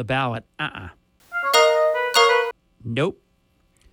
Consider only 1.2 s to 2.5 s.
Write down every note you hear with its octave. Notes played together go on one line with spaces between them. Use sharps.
F5
C#5
A#4 D#5 F5 A#5 D#6 F#6
D#5
B4
A#4 C#5 F5 A#5 D#6 F#6
B4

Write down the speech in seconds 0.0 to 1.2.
the ballot. Uh uh-uh. uh